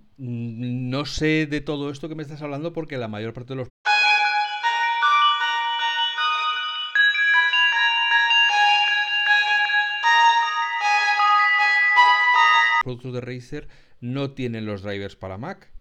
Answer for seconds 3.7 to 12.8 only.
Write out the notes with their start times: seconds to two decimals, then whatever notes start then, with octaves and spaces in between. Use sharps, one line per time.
3.86 G#5 F#6
4.06 D7
4.25 F#6
4.44 F#7
4.64 A#5 F#6
4.83 D7
5.02 D6 F#6
5.22 F#7
5.40 A#5 F#6
5.60 D7
5.79 A#5 F#6
5.99 F#7
6.18 D#6 F#6
6.38 D7
6.56 F#6
6.76 F#7
6.95 G#6
7.14 D7
7.34 B5 G#6
7.53 F7
7.72 A#5 G#6
7.92 D7
8.11 A#5 G#6
8.30 F7
8.49 G#5 G#6
8.69 D7
8.88 G#6
9.08 F7
9.26 G#5 G#6
9.46 D7
9.65 G#6
9.85 F7
10.03 A#5 D#6
10.23 G#6
10.43 D#6
10.62 B6
10.81 G#5 D#6
11.01 G#6
11.19 D#6
11.39 B6
11.59 G#5 D#6
11.77 G#6
11.96 B5 D#6
12.17 B6
12.35 A#5 D#6
12.54 G#6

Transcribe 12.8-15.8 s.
productos de Razer no tienen los drivers para Mac.